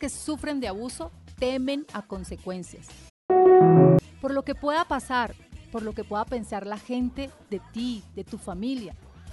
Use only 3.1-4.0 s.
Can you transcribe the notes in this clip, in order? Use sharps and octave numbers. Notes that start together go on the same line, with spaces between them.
F#4
F#4
E3
C#3